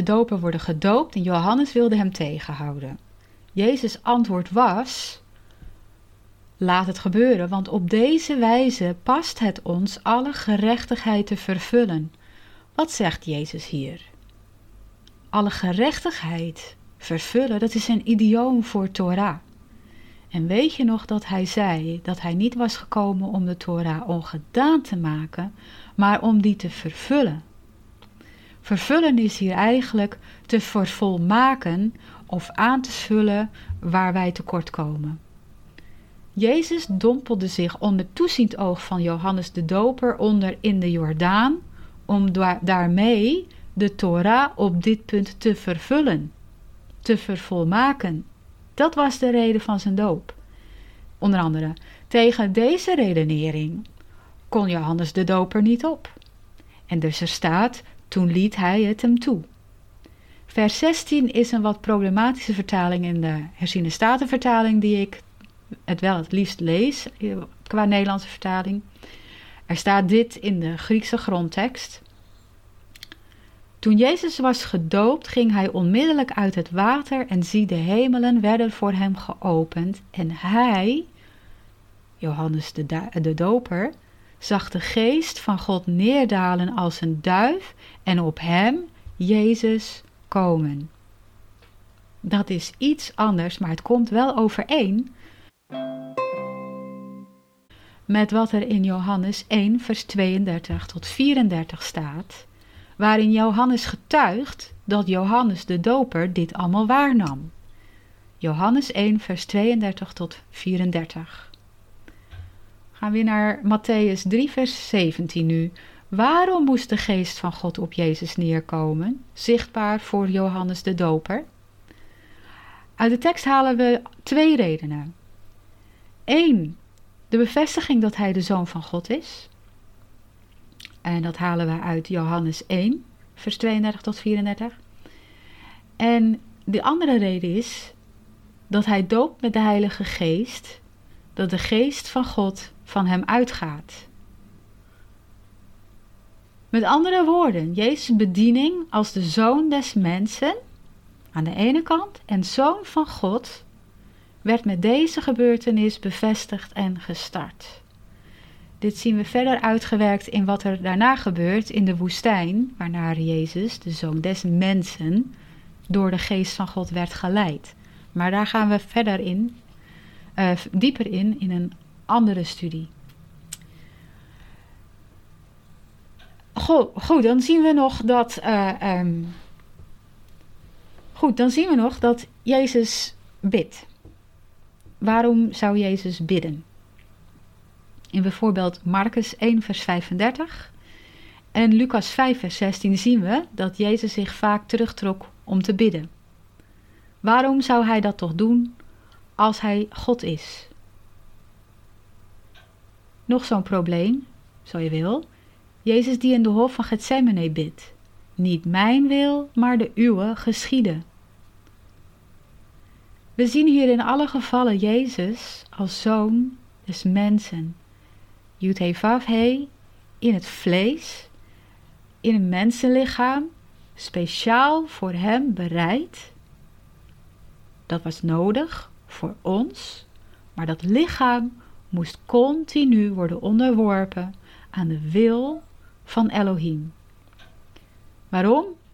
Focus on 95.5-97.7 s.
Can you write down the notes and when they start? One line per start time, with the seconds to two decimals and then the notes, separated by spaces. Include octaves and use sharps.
95.70 D2 C4 E5
96.17 C5
96.33 C2 F2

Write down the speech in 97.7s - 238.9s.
met wat er in Johannes 1, vers 32 tot 34 staat, waarin Johannes getuigt dat Johannes de Doper dit allemaal waarnam. Johannes 1, vers 32 tot 34. Gaan we naar Matthäus 3, vers 17 nu. Waarom moest de geest van God op Jezus neerkomen, zichtbaar voor Johannes de Doper? Uit de tekst halen we twee redenen. Eén, de bevestiging dat hij de zoon van God is. En dat halen we uit Johannes 1, vers 32 tot 34. En de andere reden is dat hij doopt met de Heilige Geest, dat de Geest van God van hem uitgaat. Met andere woorden, Jezus' bediening als de zoon des mensen aan de ene kant en zoon van God werd met deze gebeurtenis bevestigd en gestart. Dit zien we verder uitgewerkt in wat er daarna gebeurt in de woestijn, waarnaar Jezus, de zoon des mensen, door de geest van God werd geleid. Maar daar gaan we verder in, uh, dieper in, in een andere studie. Goed, goed dan zien we nog dat. Uh, um, goed, dan zien we nog dat Jezus bidt. Waarom zou Jezus bidden? In bijvoorbeeld Marcus 1, vers 35 en Lucas 5, vers 16 zien we dat Jezus zich vaak terugtrok om te bidden. Waarom zou hij dat toch doen als hij God is? Nog zo'n probleem, zo je wil. Jezus die in de hof van Gethsemane bidt. Niet mijn wil, maar de uwe geschieden. We zien hier in alle gevallen Jezus als zoon des mensen. He in het vlees, in een mensenlichaam, speciaal voor hem bereid. Dat was nodig voor ons, maar dat lichaam moest continu worden onderworpen aan de wil van Elohim. Waarom?